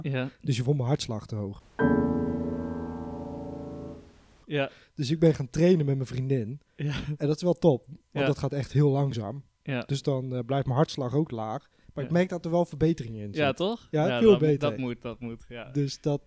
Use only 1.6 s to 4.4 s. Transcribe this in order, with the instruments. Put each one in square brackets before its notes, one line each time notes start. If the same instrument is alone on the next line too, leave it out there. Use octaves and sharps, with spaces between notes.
[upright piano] F#1 E2 C#3 A4 B5 G6